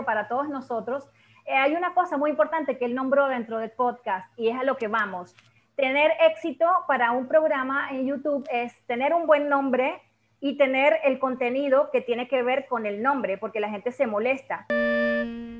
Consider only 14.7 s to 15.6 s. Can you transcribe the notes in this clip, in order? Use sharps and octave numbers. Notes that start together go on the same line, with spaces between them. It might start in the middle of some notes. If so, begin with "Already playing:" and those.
Already playing: A#3 D5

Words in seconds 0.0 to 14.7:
para todos nosotros. Eh, hay una cosa muy importante que él nombró dentro del podcast y es a lo que vamos. Tener éxito para un programa en YouTube es tener un buen nombre, y tener el contenido que tiene que ver con el nombre, porque la gente se molesta.